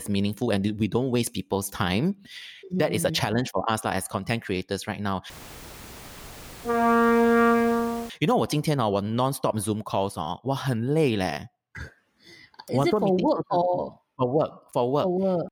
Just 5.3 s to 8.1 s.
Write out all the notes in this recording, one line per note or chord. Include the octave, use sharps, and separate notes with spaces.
A#3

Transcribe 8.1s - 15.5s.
You know，我今天哦，我 non-stop Zoom calls 哦，我很累嘞。Is 我 it 很多 for meeting work 都是 or for work for work for work?